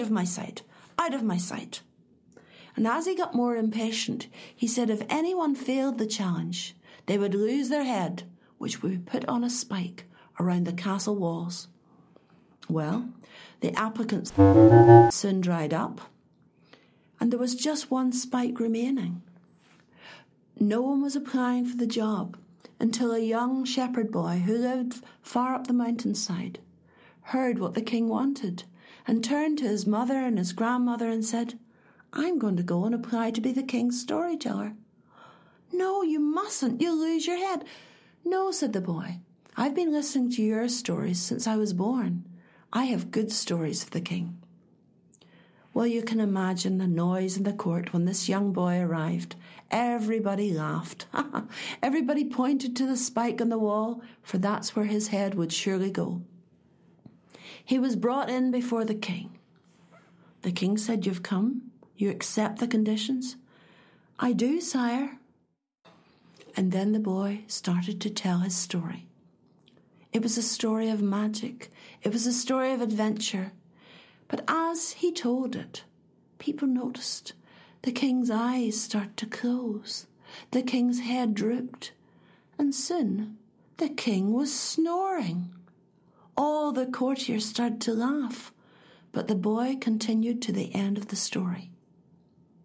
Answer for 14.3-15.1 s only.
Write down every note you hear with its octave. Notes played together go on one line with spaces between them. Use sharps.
G2
A2
A#2
A#2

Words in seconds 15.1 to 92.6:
soon dried up, and there was just one spike remaining. No one was applying for the job until a young shepherd boy who lived far up the mountainside heard what the king wanted and turned to his mother and his grandmother and said, I'm going to go and apply to be the king's storyteller. No, you mustn't. You'll lose your head. No, said the boy. I've been listening to your stories since I was born. I have good stories for the king. Well, you can imagine the noise in the court when this young boy arrived. Everybody laughed. Everybody pointed to the spike on the wall, for that's where his head would surely go. He was brought in before the king. The king said, You've come? You accept the conditions? I do, sire. And then the boy started to tell his story. It was a story of magic. It was a story of adventure. But as he told it, people noticed the king's eyes start to close. The king's head drooped. And soon the king was snoring. All the courtiers started to laugh, but the boy continued to the end of the story.